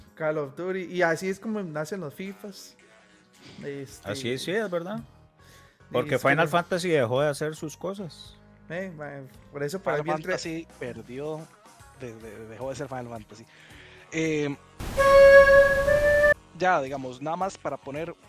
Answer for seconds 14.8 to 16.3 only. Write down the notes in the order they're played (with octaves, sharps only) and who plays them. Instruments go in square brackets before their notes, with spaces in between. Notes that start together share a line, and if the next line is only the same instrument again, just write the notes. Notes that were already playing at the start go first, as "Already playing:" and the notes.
[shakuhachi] C#5
D5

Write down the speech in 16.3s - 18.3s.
ya, digamos, nada más para poner